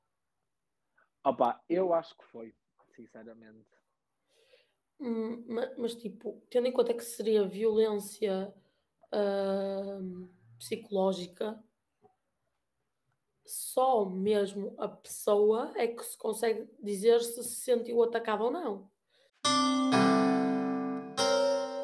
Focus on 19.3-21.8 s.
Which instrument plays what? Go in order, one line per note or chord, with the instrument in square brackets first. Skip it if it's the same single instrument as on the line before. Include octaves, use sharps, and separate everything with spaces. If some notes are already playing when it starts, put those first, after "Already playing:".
[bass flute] C4 [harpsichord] D4 C6 D6
[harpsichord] D3 E3 G3
[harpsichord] C4 A#4 C5 [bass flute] C#5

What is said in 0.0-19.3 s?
Opa, eu acho que foi, sinceramente. Hum, ma- mas, tipo, tendo em conta que seria violência ahm, psicológica, só mesmo a pessoa é que se consegue dizer se se sentiu atacada ou não.